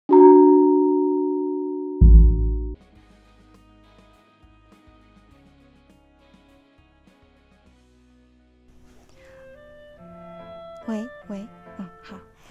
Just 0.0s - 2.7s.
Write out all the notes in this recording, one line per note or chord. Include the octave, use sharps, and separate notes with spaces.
D4 F#4 A#5
A1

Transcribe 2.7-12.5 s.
喂喂，嗯，好。